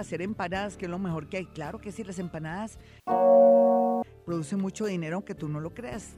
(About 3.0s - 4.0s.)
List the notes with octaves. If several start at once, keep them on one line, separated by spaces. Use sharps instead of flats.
F#3 A#3 F#4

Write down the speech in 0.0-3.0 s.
Hacer empanadas, que es lo mejor que hay. Claro que sí, las empanadas